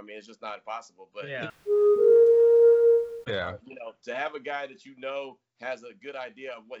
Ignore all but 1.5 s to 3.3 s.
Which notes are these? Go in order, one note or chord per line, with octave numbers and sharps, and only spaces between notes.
G#4
A#4
A#4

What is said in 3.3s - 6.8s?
Yeah. you know, to have a guy that you know has a good idea of what